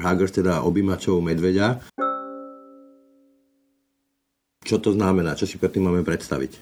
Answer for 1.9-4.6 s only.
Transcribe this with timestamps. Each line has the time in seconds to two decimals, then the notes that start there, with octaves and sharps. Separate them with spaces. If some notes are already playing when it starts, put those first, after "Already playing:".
1.98 C#4 G4 C5 D5 E6